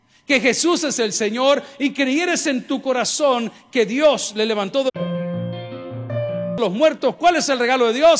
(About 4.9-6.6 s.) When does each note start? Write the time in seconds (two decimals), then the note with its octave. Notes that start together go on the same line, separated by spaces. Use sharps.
4.96 F3 C5
5.15 F3
5.34 A#2
5.53 F4
5.72 C4
5.90 A#2
6.10 A#2 D5
6.29 F3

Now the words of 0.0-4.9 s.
que Jesús es el Señor y creyeres en tu corazón que Dios le levantó de